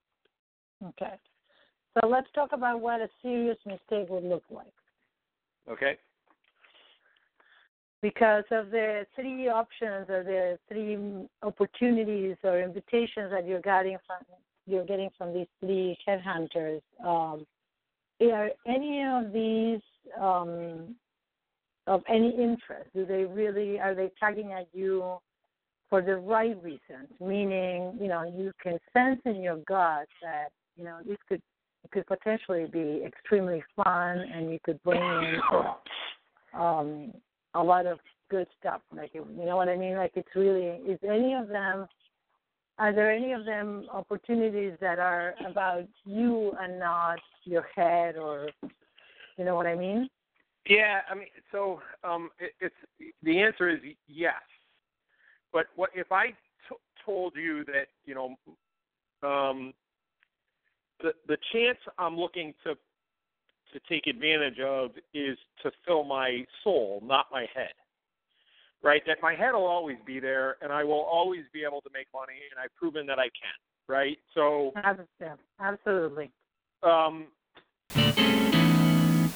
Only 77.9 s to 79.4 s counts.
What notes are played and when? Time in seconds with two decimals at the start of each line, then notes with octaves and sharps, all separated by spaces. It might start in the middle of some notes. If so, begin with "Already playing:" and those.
77.95 D2 A#2 A3 D5
78.17 G3 A3 C4 C#4 G#4 A4
78.52 E3 A3 B3 C#4 D#4 E4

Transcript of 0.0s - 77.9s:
Okay. So let's talk about what a serious mistake would look like. Okay. Because of the three options or the three opportunities or invitations that you're getting from you're getting from these three headhunters, um, are any of these um, of any interest? Do they really are they tugging at you for the right reasons? Meaning, you know, you can sense in your gut that you know this could it could potentially be extremely fun, and you could bring in um, a lot of good stuff. Like you know what I mean? Like it's really is any of them. Are there any of them opportunities that are about you and not your head, or you know what I mean? Yeah, I mean, so um, it, it's the answer is yes. But what if I t- told you that you know um, the the chance I'm looking to to take advantage of is to fill my soul, not my head. Right? That my head will always be there and I will always be able to make money and I've proven that I can. Right? So absolutely. um